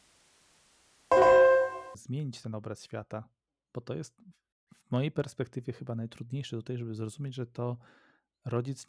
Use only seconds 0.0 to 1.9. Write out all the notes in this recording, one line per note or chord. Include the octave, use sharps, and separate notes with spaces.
C5
F#4
C5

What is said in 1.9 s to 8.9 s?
zmienić ten obraz świata? Bo to jest w mojej perspektywie chyba najtrudniejsze tutaj, żeby zrozumieć, że to rodzic